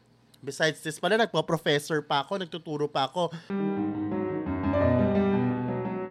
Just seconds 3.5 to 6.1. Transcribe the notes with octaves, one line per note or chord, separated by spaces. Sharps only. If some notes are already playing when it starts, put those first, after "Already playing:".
Already playing: G3
D#3
G#2
G#2
F#3
D#3
F#2
F#2
D5
B2 D#5
G3
G3
B2
B2
F#3
F#3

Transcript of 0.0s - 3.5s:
besides this pala, nagpa-professor pa ako, nagtuturo pa ako.